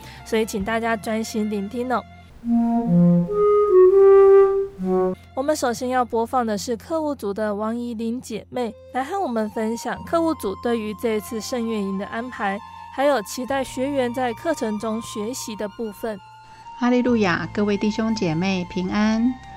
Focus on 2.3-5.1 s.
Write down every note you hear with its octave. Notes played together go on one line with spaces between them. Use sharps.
A#3
F3
G#4
F#4
G4
F#3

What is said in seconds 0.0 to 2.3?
所以，请大家专心聆听哦。